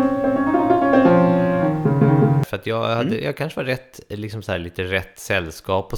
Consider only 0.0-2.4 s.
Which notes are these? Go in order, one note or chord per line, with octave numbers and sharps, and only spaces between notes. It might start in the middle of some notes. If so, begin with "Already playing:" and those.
Already playing: C4 C#4
C4
C#4
D#4
F4
D#4
F4
C#4
C4
F3
D#3
C#3
C#3
D#3
C#3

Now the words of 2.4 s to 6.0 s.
För att jag, hade, jag kanske var rätt, liksom så här, lite rätt sällskap och